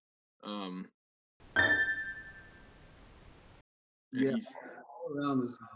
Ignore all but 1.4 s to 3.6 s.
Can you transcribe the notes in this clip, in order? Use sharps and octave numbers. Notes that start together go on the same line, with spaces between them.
G6 A6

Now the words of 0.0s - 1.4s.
Um,